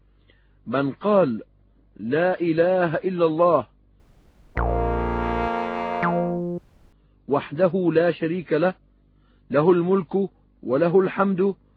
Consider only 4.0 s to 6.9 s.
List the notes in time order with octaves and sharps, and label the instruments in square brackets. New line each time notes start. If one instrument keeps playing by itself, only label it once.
[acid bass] A#1 [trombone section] F2 A#3
[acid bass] F3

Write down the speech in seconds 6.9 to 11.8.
وحده لا شريك له له الملك وله الحمد